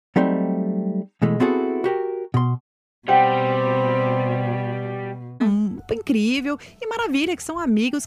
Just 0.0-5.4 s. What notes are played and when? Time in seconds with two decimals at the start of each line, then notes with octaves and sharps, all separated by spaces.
0.16 F#3 G3 A3 C4 D#4
1.22 B2 E3 G#3 A3
1.40 B3 C4 E4 F#4 G#4 A4
1.84 F#4 G4 A#4
2.34 B2 C6
3.08 B2 G3 C4 F#5 G5